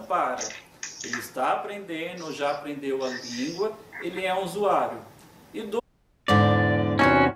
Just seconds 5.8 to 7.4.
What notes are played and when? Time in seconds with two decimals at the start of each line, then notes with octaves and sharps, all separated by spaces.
6.28 E2 G#2 D3 D5
6.99 E2 C3 C#4 D#4 F#4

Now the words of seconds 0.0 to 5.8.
para. Ele está aprendendo, já aprendeu a língua, ele é um usuário. E do